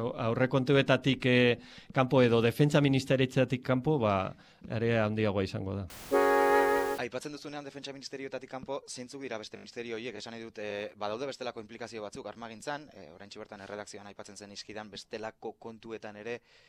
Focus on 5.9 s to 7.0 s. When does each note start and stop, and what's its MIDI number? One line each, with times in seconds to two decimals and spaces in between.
6.11 6.93 61
6.11 6.93 66
6.11 6.93 68
6.11 6.93 70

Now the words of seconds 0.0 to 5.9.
aurrekontuetatik eh, kanpo edo defentsa ministeritzatik kanpo, ba, ere handiagoa izango da.